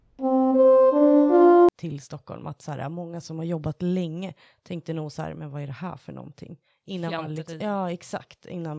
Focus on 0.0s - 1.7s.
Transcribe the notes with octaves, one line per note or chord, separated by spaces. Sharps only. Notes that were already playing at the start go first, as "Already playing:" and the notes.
C4
C5
D4
F4